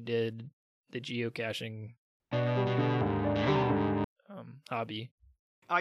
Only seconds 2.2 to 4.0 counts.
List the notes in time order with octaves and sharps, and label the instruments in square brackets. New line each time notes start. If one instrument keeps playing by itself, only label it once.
[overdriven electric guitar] B2 [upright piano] D4
[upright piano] G3
[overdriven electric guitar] B2
[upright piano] D3
[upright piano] D#2 [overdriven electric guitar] G#2
[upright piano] D4
[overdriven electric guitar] G#2
[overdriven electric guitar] D3 [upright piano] G3
[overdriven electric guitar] C3
B2
[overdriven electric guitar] G#2 [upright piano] D3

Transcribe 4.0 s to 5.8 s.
um, hobby. I